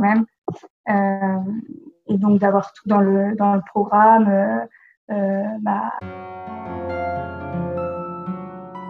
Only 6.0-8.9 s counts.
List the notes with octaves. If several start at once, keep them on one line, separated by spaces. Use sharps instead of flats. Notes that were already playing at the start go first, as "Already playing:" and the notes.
F#2
A3
F2
F5
C#3
D4
F3
E6
F#3
B5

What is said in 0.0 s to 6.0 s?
même. Euh, et donc d'avoir tout dans le, dans le programme. Euh, euh ma